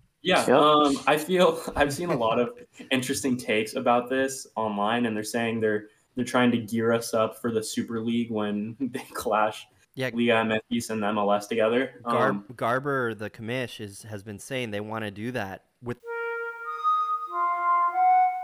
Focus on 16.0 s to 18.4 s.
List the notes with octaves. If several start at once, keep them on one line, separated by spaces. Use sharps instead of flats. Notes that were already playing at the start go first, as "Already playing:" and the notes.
A#4
D#6
F4
F#5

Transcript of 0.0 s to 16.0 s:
Yeah, Yep. um, I feel I've seen a lot of interesting takes about this online, and they're saying they're they're trying to gear us up for the Super League when they clash yeah. Liga MX and MLS together. Gar- Um, Garber, the commish, is has been saying they want to do that with